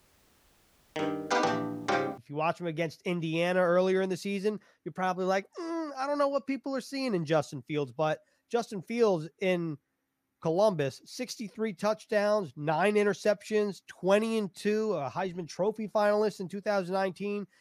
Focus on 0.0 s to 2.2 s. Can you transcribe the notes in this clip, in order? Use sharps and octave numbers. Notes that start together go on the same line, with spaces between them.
G2 D#3
B3 D#4 G4 B4 F5 G5
A#1 E3 D4 G4
G#2 C#3 G3 F4 G4